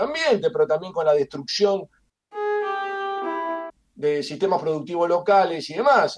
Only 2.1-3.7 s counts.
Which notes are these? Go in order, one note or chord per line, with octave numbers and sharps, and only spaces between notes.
G#4
G4
E4